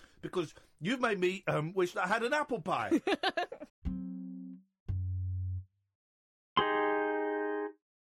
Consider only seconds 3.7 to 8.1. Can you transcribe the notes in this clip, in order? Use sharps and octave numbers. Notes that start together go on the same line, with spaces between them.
F#3 C4
F#2
D#4 G4 G#4 C6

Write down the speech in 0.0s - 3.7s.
because you've made me um, wish that I had an apple pie.